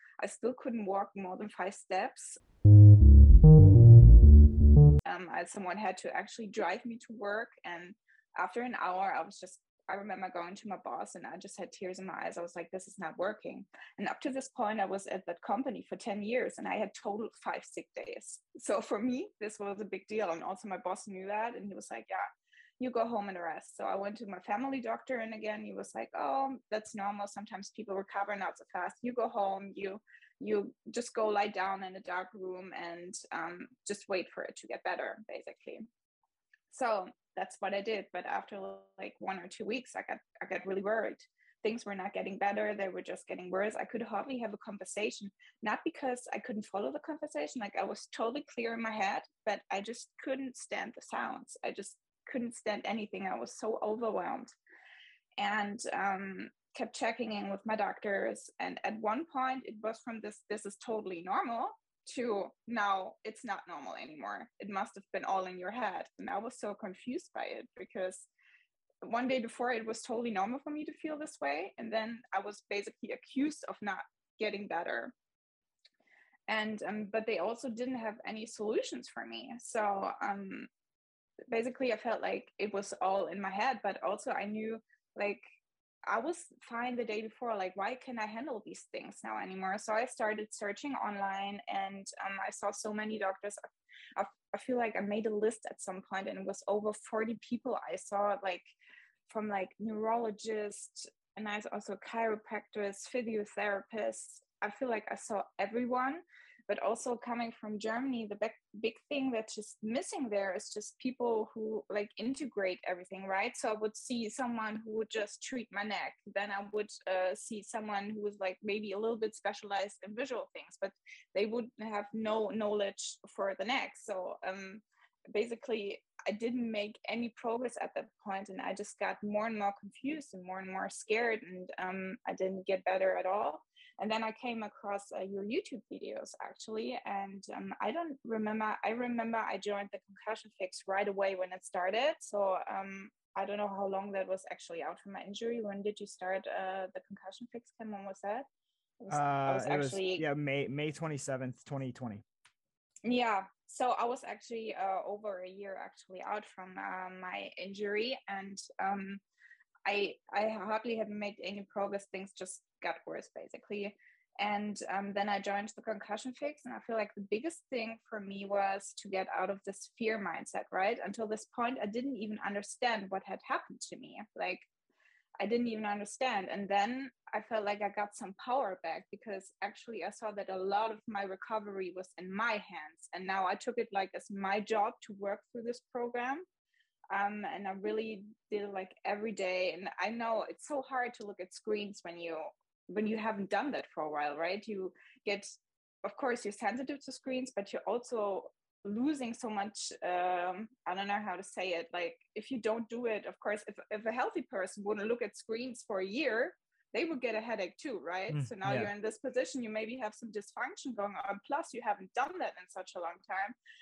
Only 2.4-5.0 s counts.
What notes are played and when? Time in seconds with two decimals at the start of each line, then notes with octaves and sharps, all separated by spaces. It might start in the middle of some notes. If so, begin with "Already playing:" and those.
2.65 G#2
3.01 C#2
3.29 G1
3.43 D#3
3.59 G2
3.75 A#2
4.01 A1
4.22 D2
4.61 D2
4.76 D3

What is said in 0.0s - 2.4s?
I still couldn't walk more than five steps.